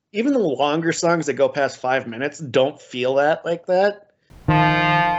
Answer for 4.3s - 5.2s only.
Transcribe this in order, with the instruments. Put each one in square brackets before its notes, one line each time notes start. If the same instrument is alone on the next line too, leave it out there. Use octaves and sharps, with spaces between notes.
[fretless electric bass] D#3 [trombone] F3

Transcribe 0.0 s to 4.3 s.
Even the longer songs that go past five minutes don't feel that like that.